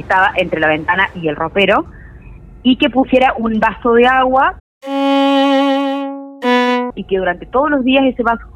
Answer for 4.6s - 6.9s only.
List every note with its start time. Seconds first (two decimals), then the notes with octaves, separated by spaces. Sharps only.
4.89 C#4
6.44 B3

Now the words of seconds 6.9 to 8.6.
y que durante todos los días ese vaso,